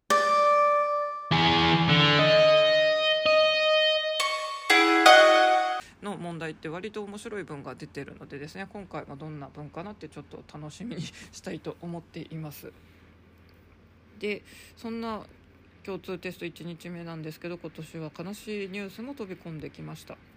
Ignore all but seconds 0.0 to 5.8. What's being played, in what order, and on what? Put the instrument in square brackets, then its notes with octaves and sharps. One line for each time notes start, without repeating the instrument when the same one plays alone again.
[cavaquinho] D5
[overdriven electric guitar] E3 G#4
D3
D#5
D#5
[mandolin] C#6
E4 G#4 F#5
F#4 D#5 F#5